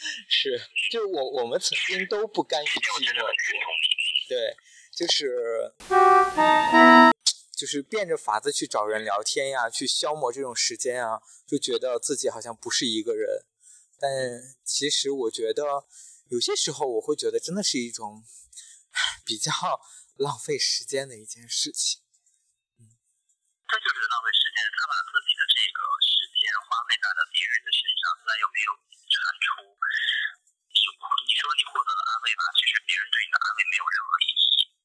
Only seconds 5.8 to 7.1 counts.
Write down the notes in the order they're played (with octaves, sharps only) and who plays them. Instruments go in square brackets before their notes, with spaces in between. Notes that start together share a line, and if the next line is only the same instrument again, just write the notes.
[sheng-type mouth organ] F#4 G4
[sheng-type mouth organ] D#4 [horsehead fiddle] A5 A#5
[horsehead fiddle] B3 B5 [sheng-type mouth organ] E4 A#5